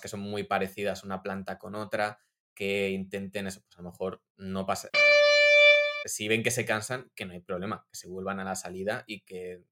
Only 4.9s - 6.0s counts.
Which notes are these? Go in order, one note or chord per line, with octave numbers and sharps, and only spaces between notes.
D5